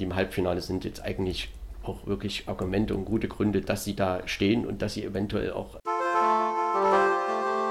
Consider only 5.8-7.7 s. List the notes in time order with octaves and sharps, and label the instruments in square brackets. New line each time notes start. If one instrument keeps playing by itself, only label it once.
[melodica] F4 A4
F4 C5
A4
A3
F4
F4
G3 G4
A4
F4 G4 C5
F4
A3
A3